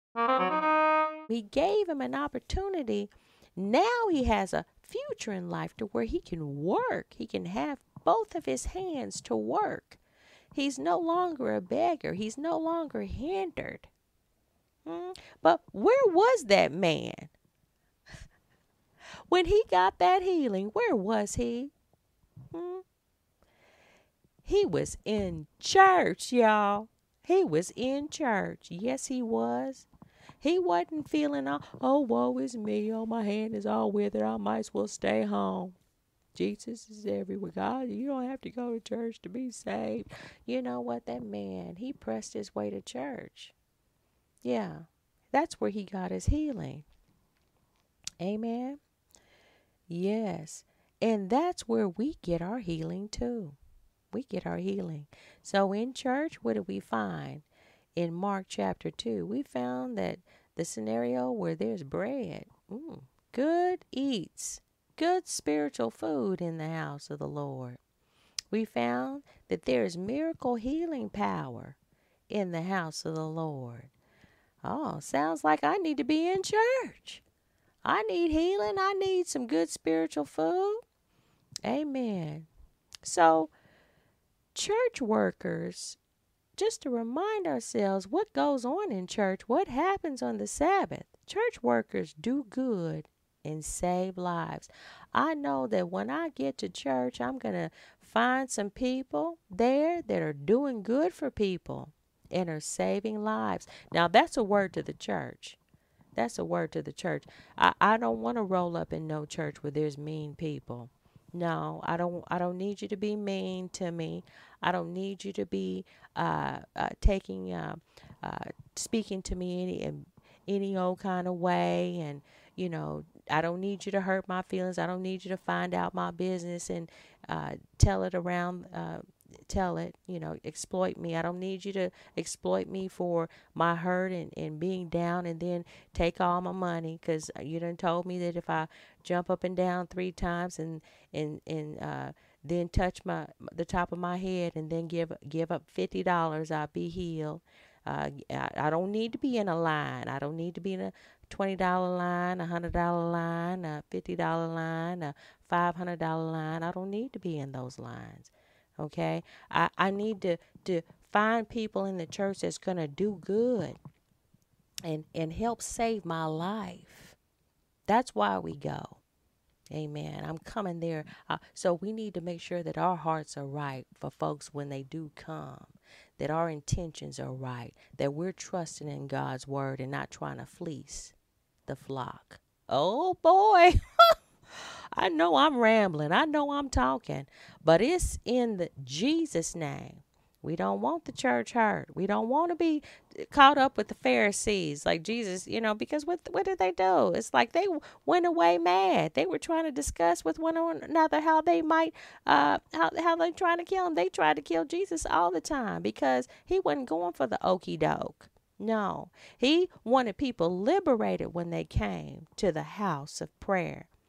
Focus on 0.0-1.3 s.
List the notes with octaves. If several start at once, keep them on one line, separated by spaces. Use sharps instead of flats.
A#3
C4
F#3
D#4
D#4